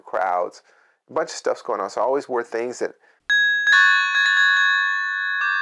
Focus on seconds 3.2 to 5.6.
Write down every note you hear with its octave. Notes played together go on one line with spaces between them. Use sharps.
G#6
G#6
C#6 F#6 A6
G#6
A6
G#6
G#6
D6 G6